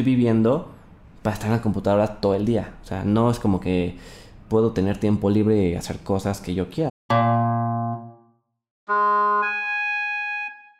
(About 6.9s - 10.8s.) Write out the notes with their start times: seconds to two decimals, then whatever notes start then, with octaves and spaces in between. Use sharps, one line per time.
7.10 A#2
8.88 G#3
9.42 G#5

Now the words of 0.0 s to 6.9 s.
viviendo para estar en la computadora todo el día. O sea, no es como que puedo tener tiempo libre y hacer cosas que yo quiera.